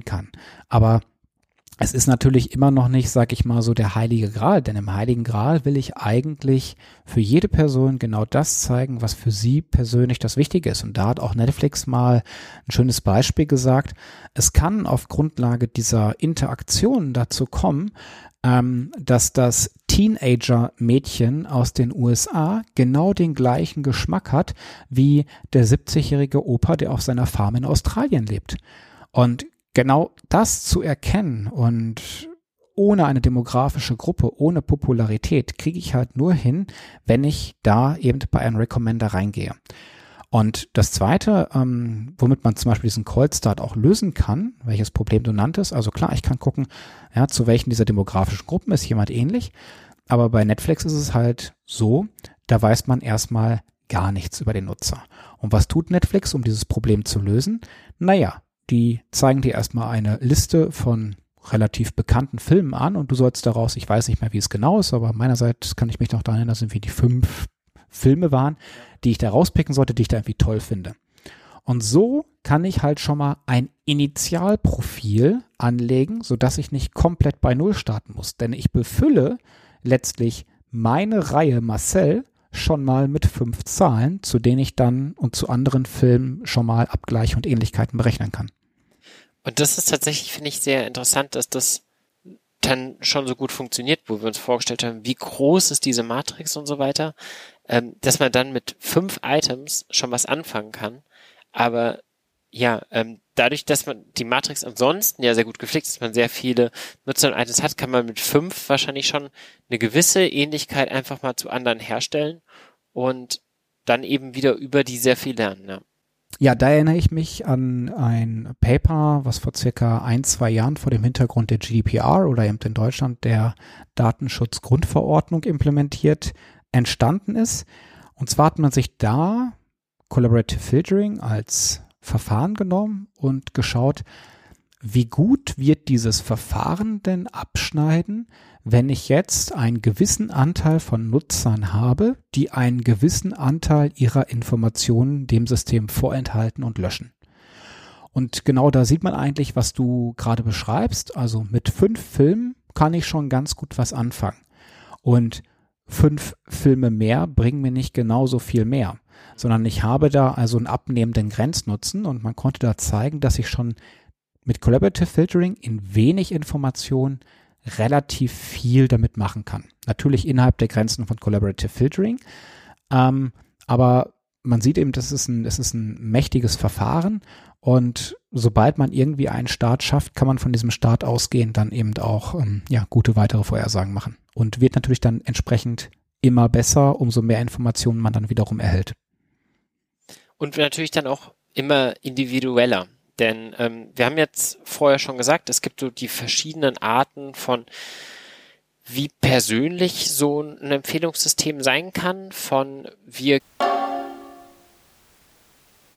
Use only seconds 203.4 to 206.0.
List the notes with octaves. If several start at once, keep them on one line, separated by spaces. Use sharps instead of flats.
C#4 F4 G4